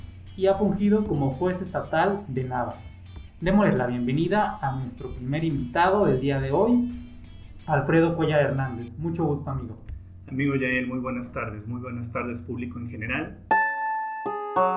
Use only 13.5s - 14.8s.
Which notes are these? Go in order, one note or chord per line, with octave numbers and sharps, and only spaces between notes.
A5
G#4
F#3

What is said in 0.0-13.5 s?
y ha fungido como juez estatal de NAVA. Démosle la bienvenida a nuestro primer invitado del día de hoy, Alfredo Cuellar Hernández. Mucho gusto, amigo. Amigo Yael, muy buenas tardes, muy buenas tardes público en general.